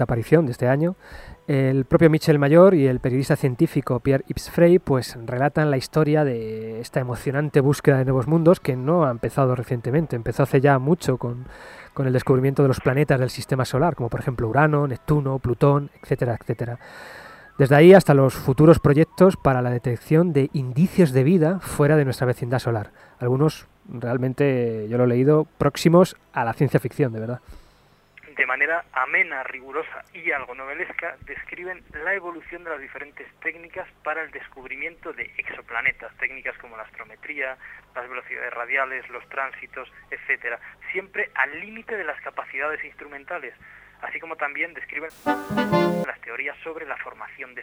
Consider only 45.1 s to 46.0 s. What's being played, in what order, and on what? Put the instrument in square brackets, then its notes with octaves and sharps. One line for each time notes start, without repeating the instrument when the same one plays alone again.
[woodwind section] B3 D4 [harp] G4
[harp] G#3
[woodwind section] B3 D4
[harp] F3 [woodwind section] D4 F4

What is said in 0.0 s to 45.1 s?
aparición de este año, el propio Michel Mayor y el periodista científico Pierre Yves Frey pues relatan la historia de esta emocionante búsqueda de nuevos mundos que no ha empezado recientemente, empezó hace ya mucho con, con el descubrimiento de los planetas del sistema solar, como por ejemplo Urano, Neptuno, Plutón, etcétera, etcétera. Desde ahí hasta los futuros proyectos para la detección de indicios de vida fuera de nuestra vecindad solar. Algunos realmente, yo lo he leído, próximos a la ciencia ficción, de verdad. De manera amena, rigurosa y algo novelesca, describen la evolución de las diferentes técnicas para el descubrimiento de exoplanetas, técnicas como la astrometría, las velocidades radiales, los tránsitos, etcétera, siempre al límite de las capacidades instrumentales, así como también describen